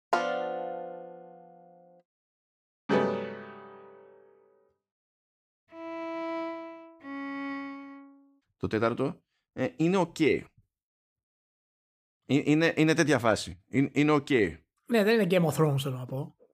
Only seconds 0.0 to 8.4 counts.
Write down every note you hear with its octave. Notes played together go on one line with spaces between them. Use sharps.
F3 B3 D4 F4
G#2 C#3 F#3 G3 A3 B3
E4
C#4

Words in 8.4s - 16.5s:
το τέταρτο, ε, είναι ok. Ε, είναι, είναι τέτοια φάση. Είναι, είναι ok. Ναι, δεν είναι Game of Thrones θέλω να πω.